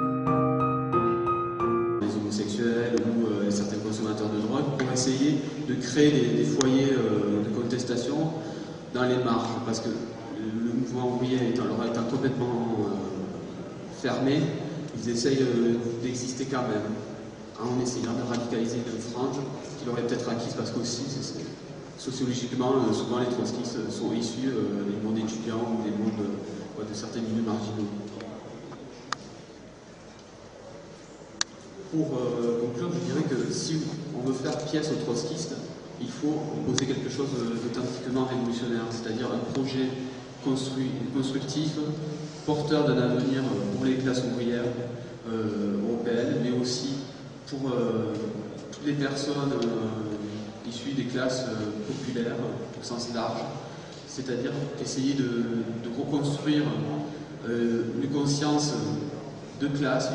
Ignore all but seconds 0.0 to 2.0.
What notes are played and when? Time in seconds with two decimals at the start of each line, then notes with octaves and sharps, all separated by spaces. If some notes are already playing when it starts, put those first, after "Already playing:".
Already playing: C3 D#3 D#6
0.26 C3 D#3 D6
0.60 D#6
0.93 A#2 F3 D#6
1.27 D#6
1.60 A#2 F3 D6